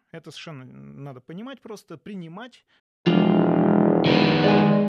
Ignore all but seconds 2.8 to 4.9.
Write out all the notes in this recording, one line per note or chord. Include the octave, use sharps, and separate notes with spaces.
E1 F3 G#3 D4 F4
D#3 B3
G#3 D5 G#5